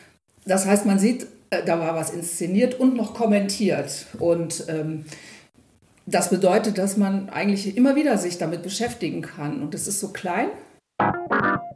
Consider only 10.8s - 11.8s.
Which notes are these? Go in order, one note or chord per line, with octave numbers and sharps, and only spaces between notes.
G#2 C#3 F#3 E4 B4 G5
F4
G#3 A#3 C4 C#4 F#4
G3 B3 D4 D#4 F4
F5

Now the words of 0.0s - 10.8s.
Das heißt, man sieht, da war was inszeniert und noch kommentiert. Und ähm, das bedeutet, dass man eigentlich immer wieder sich damit beschäftigen kann. Und es ist so klein,